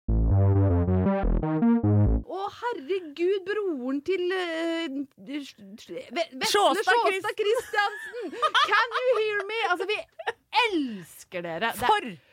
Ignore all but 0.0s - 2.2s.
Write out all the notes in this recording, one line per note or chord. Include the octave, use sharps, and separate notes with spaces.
A1
G2
G2
F2
F#2
G3
E1
D#3
A#3
G#2
A1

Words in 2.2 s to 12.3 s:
Å, herregud, broren til uh, Vesle Sjåstad Kristiansen Christiansen! Can you hear me? Altså, vi elsker dere. Er- For